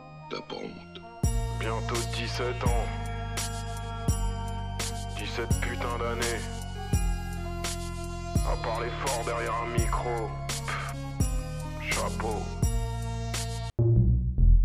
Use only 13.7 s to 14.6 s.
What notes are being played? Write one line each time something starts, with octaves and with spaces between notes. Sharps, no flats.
A#2
B1
E1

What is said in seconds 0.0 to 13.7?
T'as pas honte. Bientôt 17 ans. 17 putains d'années. À parler fort derrière un micro. Chapeau.